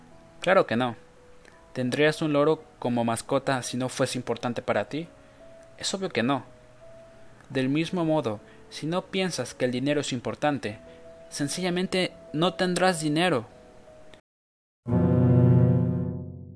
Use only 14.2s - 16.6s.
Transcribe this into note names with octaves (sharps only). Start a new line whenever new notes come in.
F#1 B2 F3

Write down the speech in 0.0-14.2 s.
Claro que no. ¿Tendrías un loro como mascota si no fuese importante para ti? Es obvio que no. Del mismo modo, si no piensas que el dinero es importante, sencillamente no tendrás dinero.